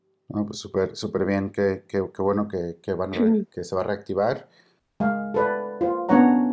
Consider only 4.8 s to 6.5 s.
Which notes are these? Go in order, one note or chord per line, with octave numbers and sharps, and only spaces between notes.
G#3 F5
A4 B4 D5
F4 C5
B3 C#4 D4 C#5 F#5 A#5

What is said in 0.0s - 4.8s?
No, pues súper súper bien, qué, qué, qué bueno que, que, van a re- que se va a reactivar.